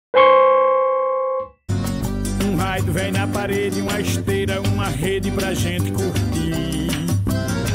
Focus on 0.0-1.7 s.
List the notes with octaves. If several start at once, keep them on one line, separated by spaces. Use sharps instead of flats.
B4 C5 G#5 C6 C#6